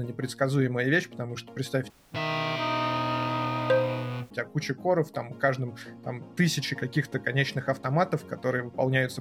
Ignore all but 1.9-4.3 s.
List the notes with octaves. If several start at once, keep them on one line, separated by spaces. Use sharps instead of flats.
B2 D#3 E5
D#4
C5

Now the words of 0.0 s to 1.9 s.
непредсказуемая вещь, потому что, представьте,